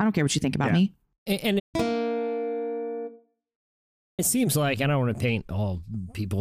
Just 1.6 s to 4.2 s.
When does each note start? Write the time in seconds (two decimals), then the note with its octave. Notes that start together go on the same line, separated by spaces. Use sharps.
1.75 E4
1.78 A#3 D4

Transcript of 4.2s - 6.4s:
it seems like I don't want to paint all people